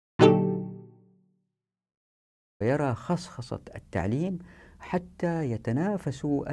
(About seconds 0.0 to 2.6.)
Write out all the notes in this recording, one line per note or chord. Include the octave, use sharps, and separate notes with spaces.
A#2 D3 F#3 D#4 G4 A4